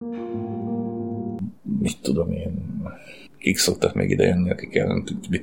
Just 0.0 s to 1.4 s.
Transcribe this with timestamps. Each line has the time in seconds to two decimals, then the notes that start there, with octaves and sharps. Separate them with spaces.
0.01 A#3
0.17 F4
0.34 A2
0.50 G3
0.67 A#3
0.83 F4
0.99 A2
1.16 G3